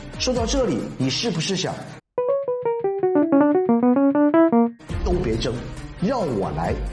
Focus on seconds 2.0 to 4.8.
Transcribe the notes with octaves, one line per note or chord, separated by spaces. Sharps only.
B4
C#5
B4
A#4
G4
F#4
D4
E4
C#4
D4
F#4
A#3
B3
C#4
D4
E4
A#3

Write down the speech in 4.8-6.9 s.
都别争，让我来？